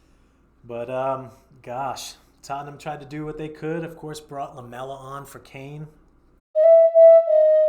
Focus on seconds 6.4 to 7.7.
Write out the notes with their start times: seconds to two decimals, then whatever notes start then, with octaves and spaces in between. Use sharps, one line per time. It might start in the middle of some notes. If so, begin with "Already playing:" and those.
6.56 D#5
6.64 E5
6.95 E5
7.27 D#5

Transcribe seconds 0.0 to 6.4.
But um, gosh, Tottenham tried to do what they could. Of course, brought Lamela on for Kane.